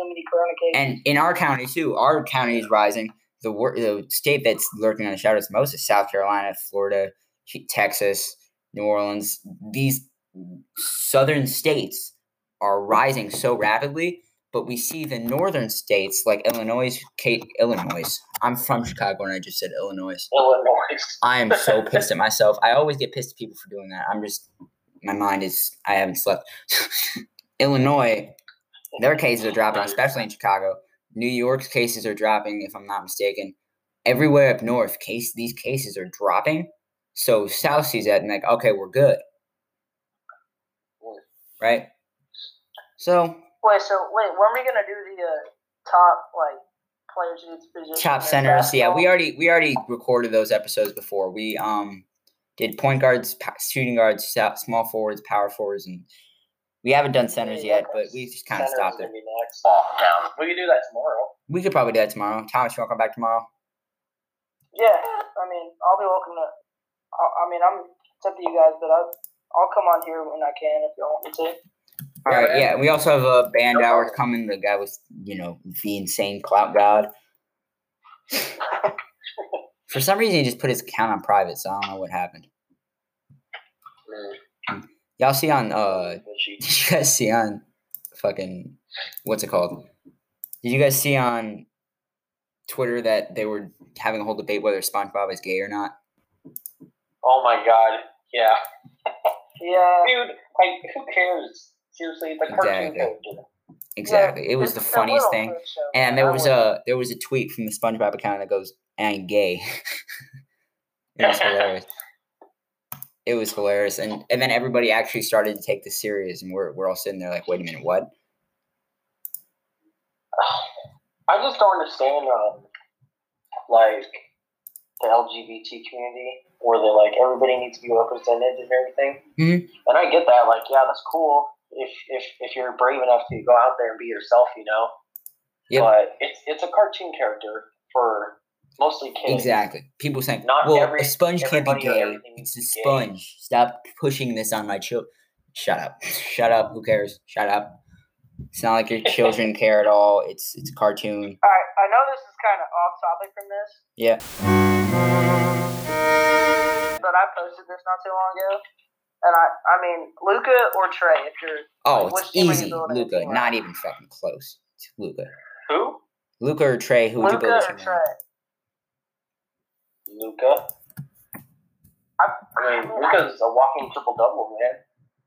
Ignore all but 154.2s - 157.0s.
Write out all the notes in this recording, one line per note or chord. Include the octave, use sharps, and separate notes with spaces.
G2 F#4
B2 F3
D#4 A#4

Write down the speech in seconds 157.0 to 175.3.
but I posted this not too long ago, and I, I mean, Luka or Trey, if you're Oh, Like, it's which team are you easy. Luka. team Not even fucking close. It's Luka. Who? Luka or Trey, who would you Luka build a or Trey. Luka. I, I mean, Luka's a walking triple double, man.